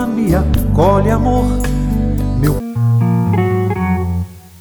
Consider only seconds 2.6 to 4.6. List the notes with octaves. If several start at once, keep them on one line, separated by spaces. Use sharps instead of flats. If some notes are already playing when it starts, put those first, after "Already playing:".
Already playing: A#3
A#2
F3 A#3
G#2
G#4
F#3 F#4
G#2
G#4
F2 F#3 F#4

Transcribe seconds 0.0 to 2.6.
me acolhe, amor. Meu